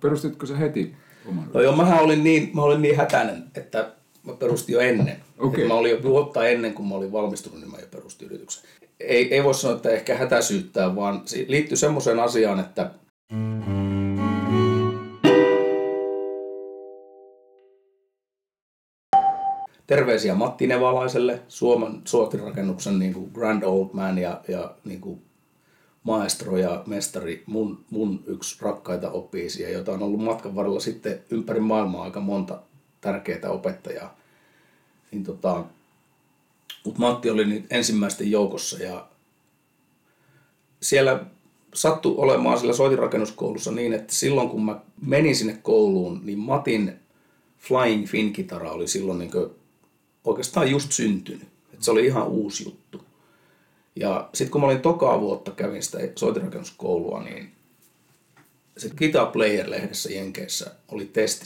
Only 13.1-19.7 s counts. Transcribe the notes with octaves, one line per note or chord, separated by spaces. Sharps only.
A2
G2
A3 C#4
A2 F#4
D#4 G4 B4
G5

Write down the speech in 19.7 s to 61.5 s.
terveisiä Matti Nevalaiselle, Suomen suotirakennuksen niin kuin Grand Old Man ja, ja niin kuin maestro ja mestari, mun, mun yksi rakkaita oppiisia, jota on ollut matkan varrella sitten ympäri maailmaa aika monta tärkeää opettajaa. Niin tota, mutta Matti oli nyt ensimmäisten joukossa ja siellä sattui olemaan sillä soitirakennuskoulussa niin, että silloin kun mä menin sinne kouluun, niin Matin Flying Fin-kitara oli silloin niin oikeastaan just syntynyt. Et se oli ihan uusi juttu. Ja sitten kun mä olin tokaa vuotta, kävin sitä soitirakennuskoulua, niin se Guitar Player-lehdessä Jenkeissä oli testi.